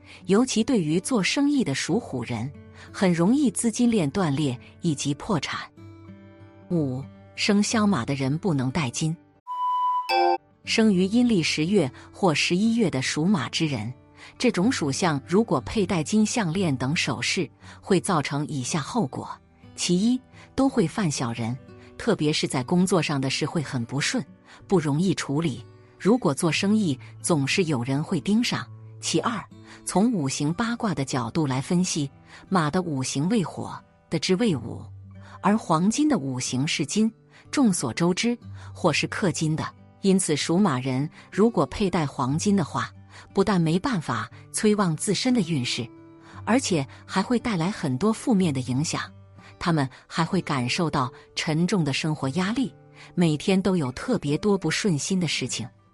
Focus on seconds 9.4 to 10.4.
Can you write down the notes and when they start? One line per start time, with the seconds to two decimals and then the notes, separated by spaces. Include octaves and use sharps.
9.47 B5
10.09 F4 C5 G5 A5